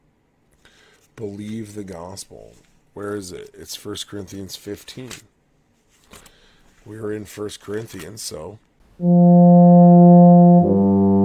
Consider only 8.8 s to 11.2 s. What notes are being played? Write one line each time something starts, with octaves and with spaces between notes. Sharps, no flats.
F3
G2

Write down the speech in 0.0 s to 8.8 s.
Believe the gospel. Where is it? It's 1 Corinthians 15. We're in 1 Corinthians, so